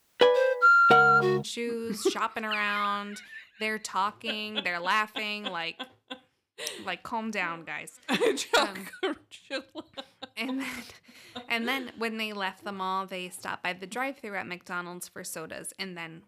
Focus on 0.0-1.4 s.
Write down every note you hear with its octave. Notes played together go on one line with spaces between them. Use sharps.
B4 D5 G#5
C5
F6
C#2 A#4 F#5
F#4